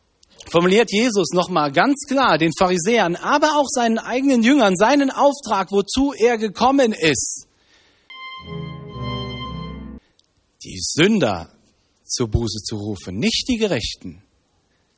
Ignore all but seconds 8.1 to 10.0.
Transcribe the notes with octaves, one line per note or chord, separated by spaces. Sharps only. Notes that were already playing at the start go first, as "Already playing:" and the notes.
Already playing: C6
E2 C#3 E3 G#3
C#2 B2 G3 C6
C2 C3 E3 A3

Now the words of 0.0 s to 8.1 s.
formuliert Jesus nochmal ganz klar den Pharisäern, aber auch seinen eigenen Jüngern seinen Auftrag, wozu er gekommen ist,